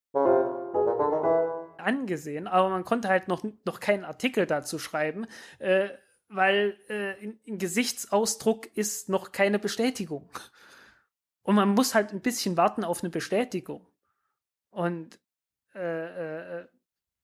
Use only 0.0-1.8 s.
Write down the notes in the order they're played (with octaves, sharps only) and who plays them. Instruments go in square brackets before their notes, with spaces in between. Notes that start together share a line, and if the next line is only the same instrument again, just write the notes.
[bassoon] C#3
[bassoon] C3 [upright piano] F4
[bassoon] B2 [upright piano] G#4
[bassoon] A#2
[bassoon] D3 [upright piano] A4
[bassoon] D#3
[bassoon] E3 [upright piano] B4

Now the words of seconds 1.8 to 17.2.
angesehen, aber man konnte halt noch, noch keinen Artikel dazu schreiben, äh, weil äh, in, in Gesichtsausdruck ist noch keine Bestätigung. Und man muss halt ein bisschen warten auf eine Bestätigung. Und äh, äh,